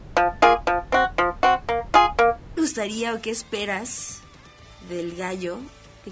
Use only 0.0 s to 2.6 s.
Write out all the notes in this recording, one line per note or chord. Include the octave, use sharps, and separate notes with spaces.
F3
A#3 F4 G#4
F3
C4 F#4
F3
C4 F#4
A#3
F4 G#4
A#3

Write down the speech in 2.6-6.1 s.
gustaría o qué esperas del gallo? ¿Qué